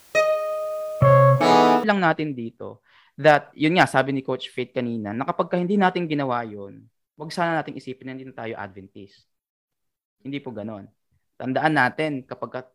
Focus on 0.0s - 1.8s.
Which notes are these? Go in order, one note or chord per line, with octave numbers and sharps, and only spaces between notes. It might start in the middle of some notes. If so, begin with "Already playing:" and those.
D#5
C3 C5 C#5
E3 G#3 B3 D#4 A4 G#5